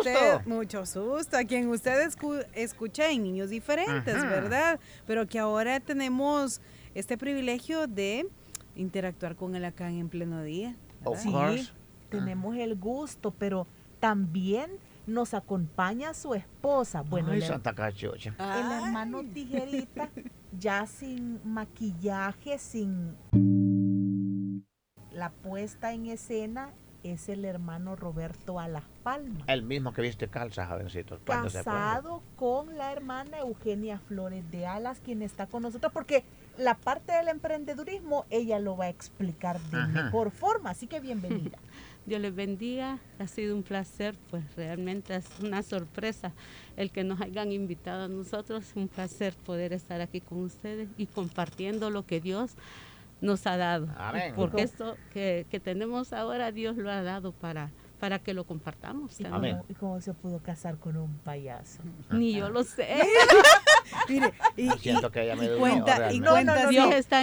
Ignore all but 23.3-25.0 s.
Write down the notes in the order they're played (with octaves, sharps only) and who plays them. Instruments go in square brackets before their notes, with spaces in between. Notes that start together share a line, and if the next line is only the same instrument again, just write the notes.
[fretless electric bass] A2 G3 D4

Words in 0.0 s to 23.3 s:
usted, mucho susto, a quien usted escu- escucha en Niños Diferentes, Ajá. ¿verdad? Pero que ahora tenemos este privilegio de interactuar con él acá en pleno día. Of Sí, course. tenemos el gusto, pero también nos acompaña su esposa. Bueno, Ay, el, Santa el hermano Tijerita, ya sin maquillaje, sin